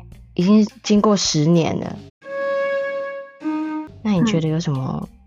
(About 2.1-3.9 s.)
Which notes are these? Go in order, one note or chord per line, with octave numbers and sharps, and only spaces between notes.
C#5
D#4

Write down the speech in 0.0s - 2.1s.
已经经过十年了。